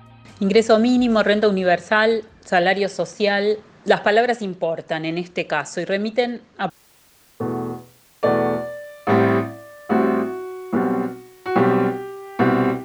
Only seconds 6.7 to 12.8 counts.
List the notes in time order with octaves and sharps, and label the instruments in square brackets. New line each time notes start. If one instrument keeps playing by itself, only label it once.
[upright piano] E2 B2 A3
E2 B2 A3 D5
A1 A2 G3 C4
A1 A2 G3 C4 F#4
B1 B2 G3 C4
F#4
B1 B2 G3 C4 G4
C2 B2 G3 C4